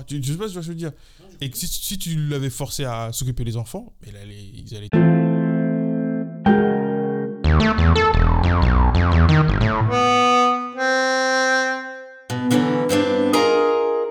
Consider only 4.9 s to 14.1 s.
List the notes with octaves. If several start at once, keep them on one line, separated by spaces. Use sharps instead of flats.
E3 A3 C4 F4
C#3 G#3 F#4 A#4 G5
D#2
A3
E2
A4
E1
F2
B1
F2
E2
D#3
G1
A2
B3
C4
B2
D3 E3 F#3 A3 C#4
G2 B3 C4 D4
F4 G#4 A#4 D#5 G#5 A#5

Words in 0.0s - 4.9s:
Tu, je sais pas ce que je veux dire. Et que si, si tu l'avais forcé à s'occuper des enfants, elle allait, ils allaient